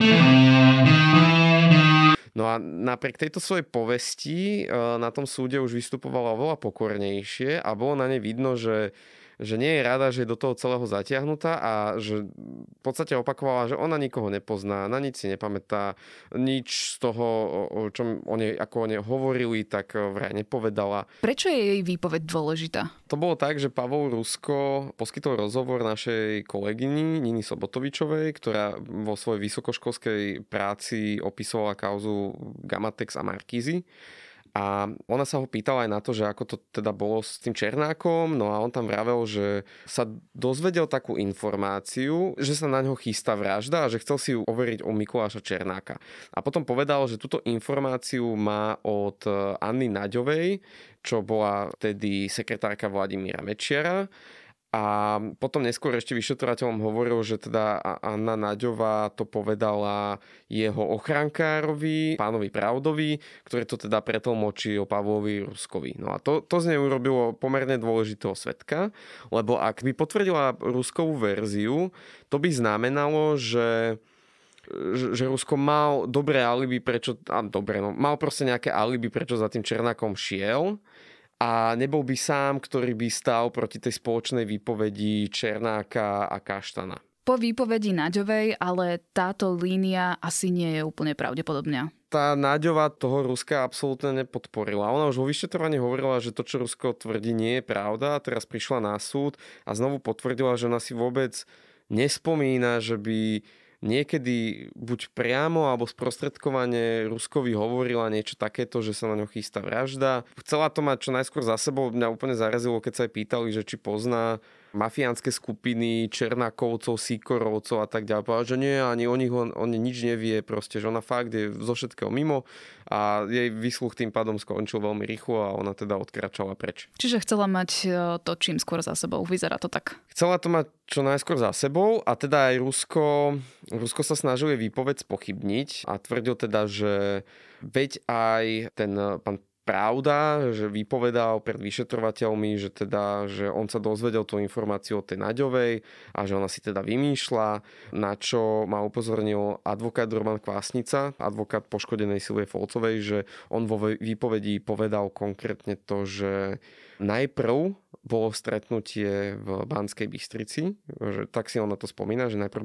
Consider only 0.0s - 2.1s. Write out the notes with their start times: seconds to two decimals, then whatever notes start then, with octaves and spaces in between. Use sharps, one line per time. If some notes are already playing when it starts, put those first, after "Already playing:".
0.01 A3
0.11 E3
0.20 C3
0.86 D#3
1.14 E3
1.71 D#3